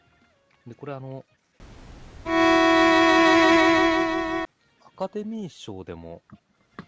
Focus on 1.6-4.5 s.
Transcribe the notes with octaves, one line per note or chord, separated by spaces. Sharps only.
E4 F#4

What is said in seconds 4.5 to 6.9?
アカデミー賞でも、